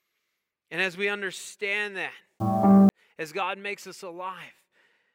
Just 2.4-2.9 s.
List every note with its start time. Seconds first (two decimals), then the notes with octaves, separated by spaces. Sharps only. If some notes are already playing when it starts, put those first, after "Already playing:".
Already playing: A2 G3
2.63 G3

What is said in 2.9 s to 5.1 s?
as God makes us alive,